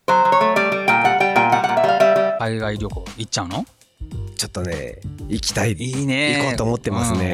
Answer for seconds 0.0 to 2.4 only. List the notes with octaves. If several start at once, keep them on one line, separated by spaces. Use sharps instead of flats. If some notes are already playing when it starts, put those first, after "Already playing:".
F#3 C5
F#3
C#5
A3
G3 D5
G3
A#2 G5
G3 F#5
G3 G5
A#2 G5
G3 F#5
F#5
A#2
E5
G3 F5
G3 E5
G3